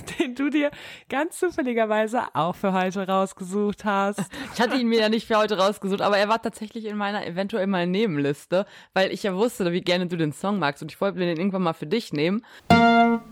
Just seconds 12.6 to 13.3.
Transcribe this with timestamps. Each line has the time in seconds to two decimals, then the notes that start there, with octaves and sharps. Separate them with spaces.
12.70 A#3 F5